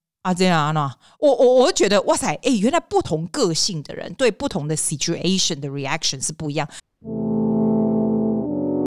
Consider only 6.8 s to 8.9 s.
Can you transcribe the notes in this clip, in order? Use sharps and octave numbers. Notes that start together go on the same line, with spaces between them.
E2 C3 E3 A3
F#2 C#3 F#3 B3 D4